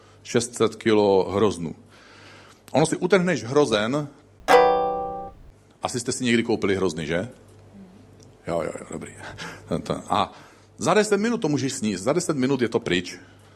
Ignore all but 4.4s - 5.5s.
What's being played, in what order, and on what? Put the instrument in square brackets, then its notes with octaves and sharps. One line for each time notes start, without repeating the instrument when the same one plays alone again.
[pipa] D#3 F#3 G4 B4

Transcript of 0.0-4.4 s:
600 kilo hroznů. Ono si utrhneš hrozen,